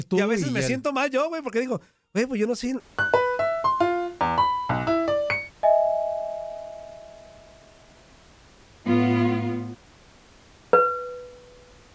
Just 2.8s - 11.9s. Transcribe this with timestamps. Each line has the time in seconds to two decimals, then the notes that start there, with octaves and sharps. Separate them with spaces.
2.99 F#6
3.14 B4
3.39 E5
3.64 C6
3.80 F4
4.21 E2
4.38 B5
4.69 B1
4.87 E4
5.08 D5
5.30 C#7
5.63 D#5 E5 G#5
8.85 A2 B3 F4
10.73 B4